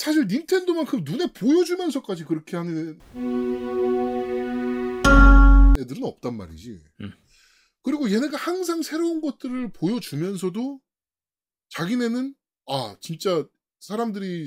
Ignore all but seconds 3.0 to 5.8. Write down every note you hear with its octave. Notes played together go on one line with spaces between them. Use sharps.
B3 F#4
F#1 C#4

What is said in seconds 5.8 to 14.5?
애들은 없단 말이지. 음. 그리고 얘네가 항상 새로운 것들을 보여주면서도 자기네는 아, 진짜 사람들이